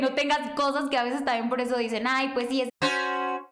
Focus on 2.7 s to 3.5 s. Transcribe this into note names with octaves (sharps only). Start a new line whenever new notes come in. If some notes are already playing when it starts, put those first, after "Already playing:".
C#4 F#4 C5